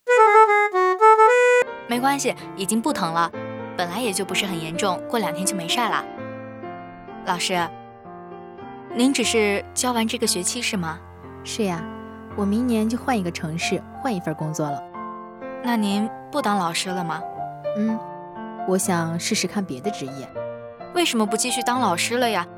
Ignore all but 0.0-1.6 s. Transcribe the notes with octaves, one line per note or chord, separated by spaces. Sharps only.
B4
A4
G#4
A4
G#4
F#4
A4
A4
B4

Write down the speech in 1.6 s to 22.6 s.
没关系，已经不疼了。本来也就不是很严重，过两天就没事了。老师，您只是教完这个学期是吗？是呀，我明年就换一个城市，换一份工作了。那您不当老师了吗？嗯，我想试试看别的职业。为什么不继续当老师了呀？